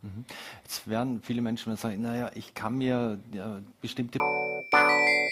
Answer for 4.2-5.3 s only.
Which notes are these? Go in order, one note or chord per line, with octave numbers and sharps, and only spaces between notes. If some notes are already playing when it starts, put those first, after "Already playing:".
Already playing: D3 F#3 B3 D4 D7
D3 F#3 B3 D4 D7
B6
D7
C7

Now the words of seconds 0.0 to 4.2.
Mhm. Jetzt werden viele Menschen sagen, naja, ich kann mir ja, bestimmte